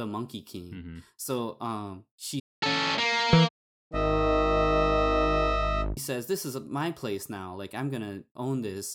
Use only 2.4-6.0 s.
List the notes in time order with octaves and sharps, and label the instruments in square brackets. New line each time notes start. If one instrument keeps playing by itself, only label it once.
[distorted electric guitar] C#4 A4
A#3
[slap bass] E3
[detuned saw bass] G#1 [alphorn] D#3 [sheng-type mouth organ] D#5 E5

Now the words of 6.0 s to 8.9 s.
says, "This is my place now. Like I'm gonna own this,